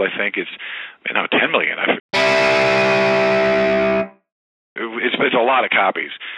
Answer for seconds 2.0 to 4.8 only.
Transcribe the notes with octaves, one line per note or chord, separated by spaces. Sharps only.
G3 E4